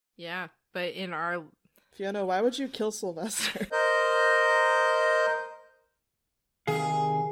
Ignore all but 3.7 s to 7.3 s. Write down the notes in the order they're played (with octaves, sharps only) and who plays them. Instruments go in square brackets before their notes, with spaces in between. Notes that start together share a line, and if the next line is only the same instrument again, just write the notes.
[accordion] A#4 C5 D#5 G6
[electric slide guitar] C3 D#3 F5 [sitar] G#4